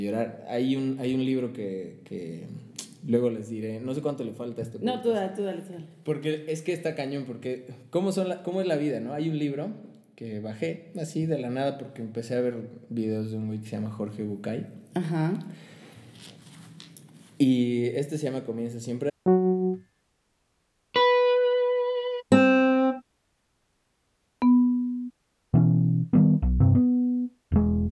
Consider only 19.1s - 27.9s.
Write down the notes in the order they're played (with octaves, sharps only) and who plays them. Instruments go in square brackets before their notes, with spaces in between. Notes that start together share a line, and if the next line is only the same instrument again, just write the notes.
[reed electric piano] F#3 F#4
[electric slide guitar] B4
[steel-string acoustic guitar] C4
[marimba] B3
[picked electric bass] B2 E3 C#4
D#3 G3 B3
B1
E1 G2 C3 C4
B3
E1 G#3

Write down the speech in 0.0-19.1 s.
llorar. Hay un, hay un libro que, que luego les diré, no sé cuánto le falta a este No, tú dale, tú dale, tú dale. Porque es que está cañón, porque ¿cómo, son la, cómo es la vida, no? Hay un libro que bajé así de la nada porque empecé a ver videos de un güey que se llama Jorge Bucay. Ajá. Y este se llama Comienza siempre